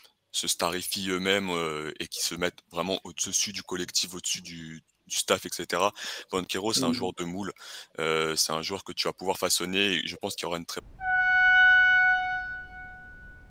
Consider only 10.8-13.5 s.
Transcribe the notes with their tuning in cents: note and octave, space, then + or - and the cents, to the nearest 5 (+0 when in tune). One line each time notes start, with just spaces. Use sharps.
F#5 +0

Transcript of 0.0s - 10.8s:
se starifient eux-mêmes et qui se mettent vraiment au-dessus du collectif, au-dessus du, staff, etc. Banquero, c'est un mmh. joueur de moule. c'est un joueur que tu vas pouvoir façonner et je pense qu'il aura une très